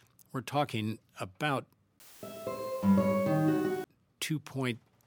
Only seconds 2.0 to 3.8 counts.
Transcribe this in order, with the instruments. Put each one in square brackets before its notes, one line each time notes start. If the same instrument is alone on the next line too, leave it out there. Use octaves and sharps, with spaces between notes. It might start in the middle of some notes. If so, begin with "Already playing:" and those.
[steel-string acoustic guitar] E5
C5
G2
C#5
D#3
F#4
F#4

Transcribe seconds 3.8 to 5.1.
two point